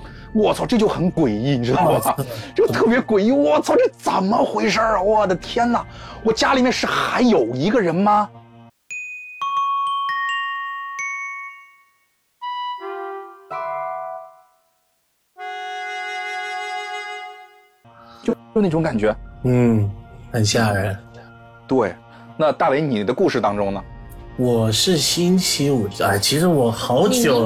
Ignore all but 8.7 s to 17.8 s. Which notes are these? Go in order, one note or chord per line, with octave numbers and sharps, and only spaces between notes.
D#7
C#6
C#6
G7
A#6
F7
C#7
B5
F4 G4
E5 F#5 B5 C6 D6
F#4 G#4